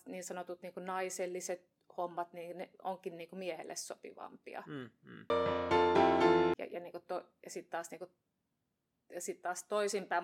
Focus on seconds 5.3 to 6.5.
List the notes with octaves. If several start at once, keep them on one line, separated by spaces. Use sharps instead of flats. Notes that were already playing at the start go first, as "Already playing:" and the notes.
Already playing: F2 A#4 D5
F2
F2 F4 A4
F2 E4 G4
E3 F4 A4